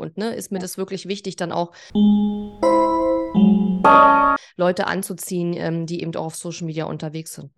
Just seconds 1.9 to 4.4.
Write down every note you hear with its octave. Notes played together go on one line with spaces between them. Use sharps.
G#3
E4 C5 B5
F#3 G#3
C#4 D5 D#5 A5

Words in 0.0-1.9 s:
Und ne, ist mir das wirklich wichtig, dann auch